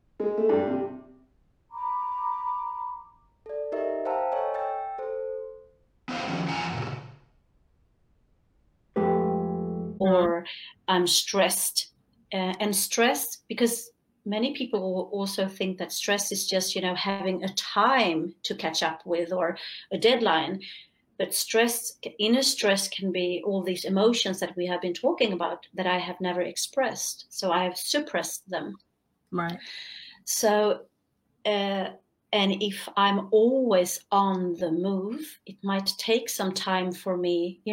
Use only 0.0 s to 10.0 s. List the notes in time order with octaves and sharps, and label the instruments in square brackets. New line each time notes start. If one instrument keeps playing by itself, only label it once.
[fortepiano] G#3
A3
G2
C3
[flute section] A#5 B5 D6
[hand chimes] A4 D5
D#4 G4 A#4 D#5 E5
C5 F5 G5 A5 A#5 E6
A4 C#5 D#5 G#5 E6
G5 E6 A6
A4 C5
[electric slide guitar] B3 E4 C5 D#5 F5
D#3 F3 C#4
E2 F3 F#5 G#5 A#5
A#2 C#3
[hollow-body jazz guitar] F2 G#3 A3 G4 B4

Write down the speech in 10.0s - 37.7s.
or I'm stressed. Uh, and stressed because many people also think that stress is just, you know, having a time to catch up with or a deadline. But stress, inner stress can be all these emotions that we have been talking about that I have never expressed. So I have suppressed them. Right. So, uh, and if i'm always on the move it might take some time for me you